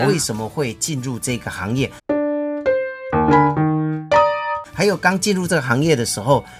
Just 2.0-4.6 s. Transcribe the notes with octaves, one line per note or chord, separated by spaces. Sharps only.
D4
C5
D#2
D3 A#4 G#5 B5
D#3
D5 A#5 D#6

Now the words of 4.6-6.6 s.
还有刚进入这个行业的时候。